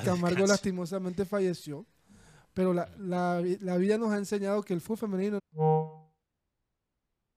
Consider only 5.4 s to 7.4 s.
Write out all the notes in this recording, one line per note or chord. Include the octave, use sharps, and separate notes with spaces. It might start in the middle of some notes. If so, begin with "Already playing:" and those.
D#3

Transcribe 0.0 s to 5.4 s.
Camargo lastimosamente falleció. Pero la, la vi- la vida nos ha enseñado que el fútbol femenino